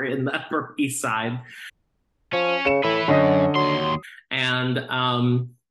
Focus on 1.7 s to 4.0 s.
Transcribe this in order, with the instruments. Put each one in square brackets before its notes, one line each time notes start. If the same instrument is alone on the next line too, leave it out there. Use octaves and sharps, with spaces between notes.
[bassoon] F3 [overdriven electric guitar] C#4
[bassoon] C#3 [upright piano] C#7 E7
[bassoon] A2 [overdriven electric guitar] B4 E5
[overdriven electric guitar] F#2 [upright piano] D3 D#5 D#6 [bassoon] C#4
[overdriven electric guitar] D#2 C6 [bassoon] F#3